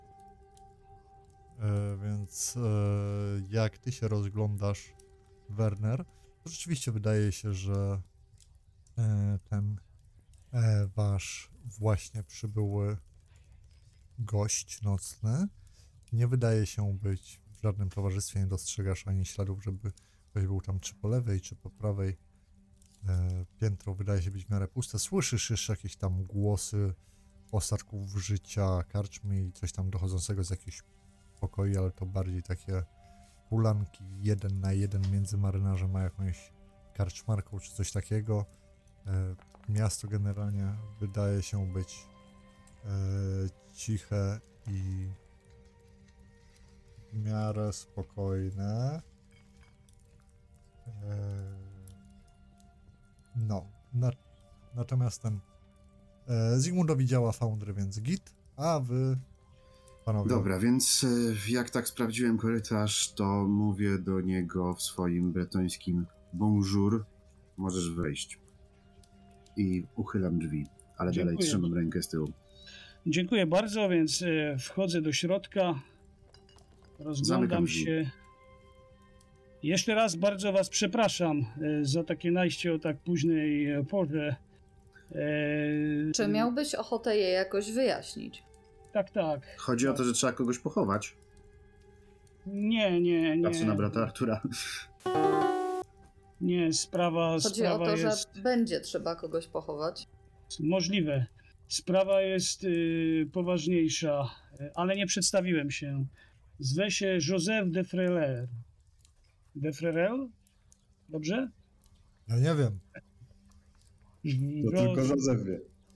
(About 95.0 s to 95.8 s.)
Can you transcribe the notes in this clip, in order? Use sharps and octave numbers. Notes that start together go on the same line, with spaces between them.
F#4
D#3
G4
F4
F#4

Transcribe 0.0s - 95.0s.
E, więc e, jak ty się rozglądasz, Werner, to rzeczywiście wydaje się, że e, ten e, wasz właśnie przybyły gość nocny nie wydaje się być w żadnym towarzystwie, nie dostrzegasz ani śladów, żeby ktoś był tam czy po lewej, czy po prawej. E, piętro wydaje się być w miarę puste. Słyszysz jeszcze jakieś tam głosy ostatków życia, karczmy i coś tam dochodzącego z jakichś pokoi, ale to bardziej takie hulanki jeden na jeden między marynarzem a jakąś karczmarką czy coś takiego. E, miasto generalnie wydaje się być e, ciche i w miarę spokojne. E, no, na, natomiast ten e, Zygmundowi działa Foundry, więc git, a wy panowie... Dobra, więc e, jak tak sprawdziłem korytarz, to mówię do niego w swoim bretońskim bonjour. Możesz wejść. I uchylam drzwi, ale dalej Dziękuję. trzymam rękę z tyłu. Dziękuję bardzo, więc wchodzę do środka. Rozglądam się. Jeszcze raz bardzo Was przepraszam e, za takie najście o tak późnej e, porze. E, Czy miałbyś ochotę je jakoś wyjaśnić? Tak, tak. Chodzi o to, że trzeba kogoś pochować. Nie, nie, nie. Patrzę na brata Artura.